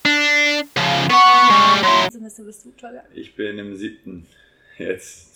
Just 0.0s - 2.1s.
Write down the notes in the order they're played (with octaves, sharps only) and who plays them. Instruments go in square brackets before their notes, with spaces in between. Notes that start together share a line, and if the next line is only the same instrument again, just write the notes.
[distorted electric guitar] D4
C#3 F3
[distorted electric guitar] B3 F#5 [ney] C#6
[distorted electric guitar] G3 G#3
[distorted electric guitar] F#3 E4 [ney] C6